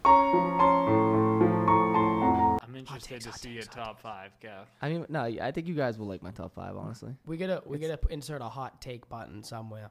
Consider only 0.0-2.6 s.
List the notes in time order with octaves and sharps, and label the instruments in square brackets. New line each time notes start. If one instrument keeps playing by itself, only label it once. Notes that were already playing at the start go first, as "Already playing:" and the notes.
[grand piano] C#4 A#5 C#6
F3
C#4 A5 C6
A2
A2
F3
A2 A#5 C#6
A2 A5 C6
F2 F#5 A#5
A#5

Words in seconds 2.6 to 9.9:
I'm interested takes, to see takes, your top five, Kev. I mean, no, I think you guys will like my top five, honestly. We gotta we gotta insert a hot take button somewhere.